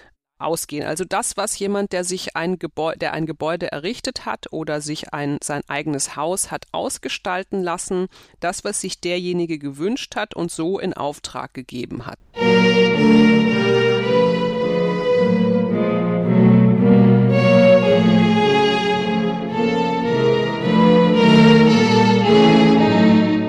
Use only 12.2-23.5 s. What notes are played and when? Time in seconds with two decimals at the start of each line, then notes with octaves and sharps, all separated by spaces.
12.37 A#2 F#3 A#3 A#4
12.93 D3 F#3 A3 A#4
13.48 B2 G3 A#3 A#4
14.03 C#3 F3 A3 B4
14.57 D3 F3 G#3 B4
15.12 A2 F#3 A#3
15.68 A#2 F3 G#3
16.22 B2 F#3 A3
16.77 B2 G3 A#3
17.32 A#2 F#3 A#3 C#5
17.87 A2 F3 A3 G#4
18.41 C#3 F#3 A3
18.96 C#3 F3 A3
19.51 C#3 F3 A#3 A4
20.06 C3 E3 G#3 A#4
20.61 D3 F3 A3 B4
21.16 D#3 F#3 A3 A#4
21.71 A#2 G3 A#3 A4
22.26 C#3 E3 A3 G#4
22.81 A2 F#3 A3 D#4